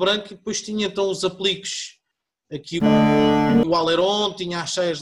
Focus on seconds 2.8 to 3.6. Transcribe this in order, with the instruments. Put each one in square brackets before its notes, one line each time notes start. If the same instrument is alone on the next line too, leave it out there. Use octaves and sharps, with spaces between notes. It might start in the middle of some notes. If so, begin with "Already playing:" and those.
[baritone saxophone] D3 [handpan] A3 D#5
[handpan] G3 A#3 C#4